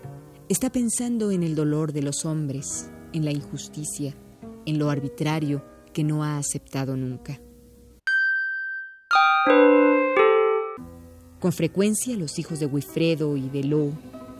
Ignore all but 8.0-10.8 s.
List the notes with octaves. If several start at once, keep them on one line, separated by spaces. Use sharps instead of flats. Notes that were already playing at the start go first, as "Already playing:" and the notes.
G6
G5 D#6 F6
D4 B4 C5
G4 A4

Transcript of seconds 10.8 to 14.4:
Con frecuencia los hijos de Wilfredo y de Lou